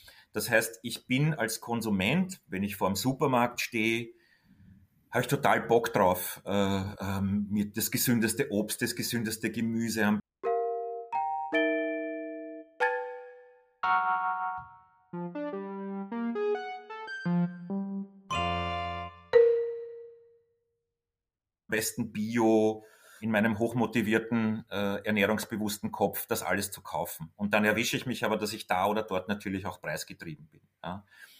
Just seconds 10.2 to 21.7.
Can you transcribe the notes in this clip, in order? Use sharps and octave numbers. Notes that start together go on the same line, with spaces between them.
G4 A#4 F5
G5 A#5
D#4 A#4 E5 A6 D7 G7
B4 G5 A5 G#6 A6
F#5 A#5 C#6 E6 F6
F3
D4
G3
A#3
G#4
F#5
A4
G6
F3
G3
F2 D5 F5 C6 D#7 F7
A#4 B4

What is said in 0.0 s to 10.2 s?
Das heißt, ich bin als Konsument, wenn ich vor dem Supermarkt stehe, habe ich total Bock drauf, äh, ähm, mir das gesündeste Obst, das gesündeste Gemüse, am